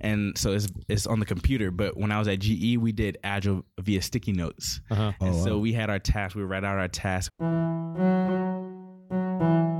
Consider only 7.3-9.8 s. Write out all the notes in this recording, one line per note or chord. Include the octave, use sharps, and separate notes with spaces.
E3
F#3
F#3
E3